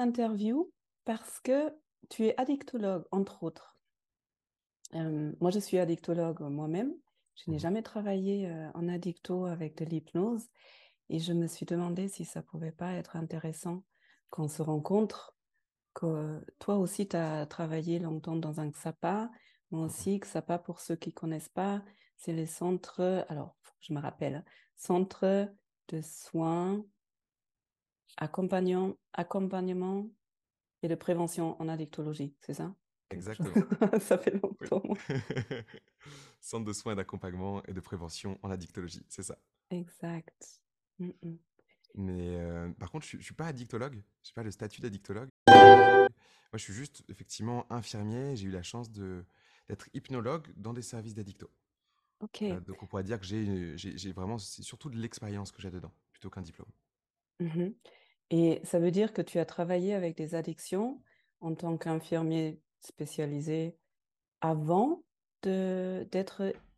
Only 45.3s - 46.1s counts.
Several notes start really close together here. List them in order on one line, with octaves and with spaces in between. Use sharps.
G5 B4 G4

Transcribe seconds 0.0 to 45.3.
interview parce que tu es addictologue, entre autres. Euh, moi, je suis addictologue moi-même. Je n'ai Mhm. jamais travaillé euh, en addicto avec de l'hypnose et je me suis demandé si ça pouvait pas être intéressant qu'on se rencontre, que toi aussi, tu as travaillé longtemps dans un XAPA, moi aussi, XAPA, pour ceux qui connaissent pas, c'est les centres, alors, je me rappelle, centre de soins, accompagnement, accompagnement et de prévention en addictologie, c'est ça? Exactement. Ça fait Oui. longtemps. Centre de soins et d'accompagnement et de prévention en addictologie, c'est ça. Exact. Mm, mm. Mais euh, par contre, je, je suis pas addictologue, je suis pas le statut d'addictologue.